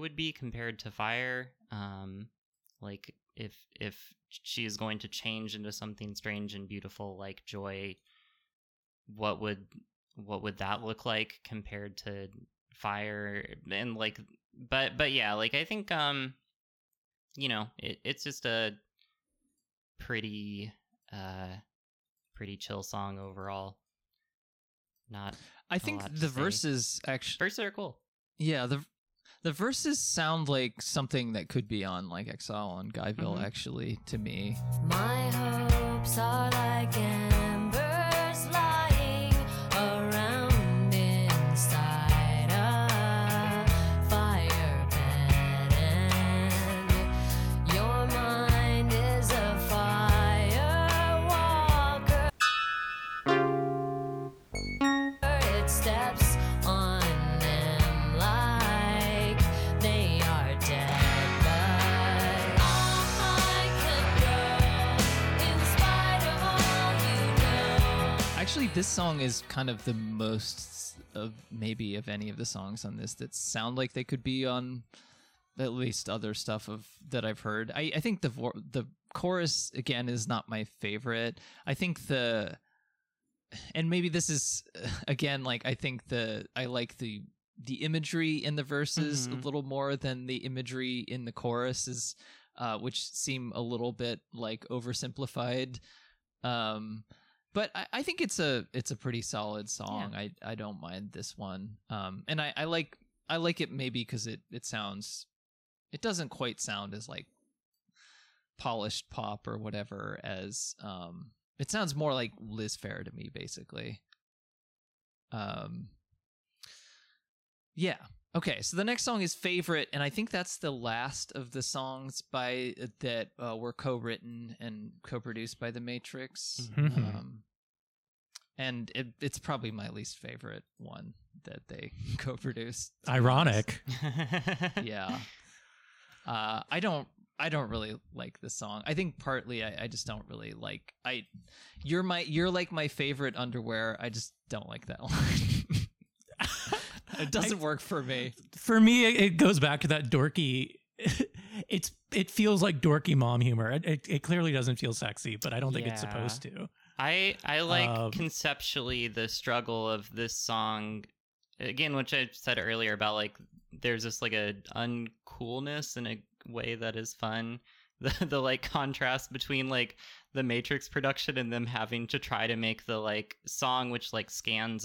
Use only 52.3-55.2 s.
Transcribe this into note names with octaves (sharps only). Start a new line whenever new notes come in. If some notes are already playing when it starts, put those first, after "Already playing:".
D#6 E6 F#6 G#6 A6 E7
C#3 F4 G4
G1 C#7
C#4 A#6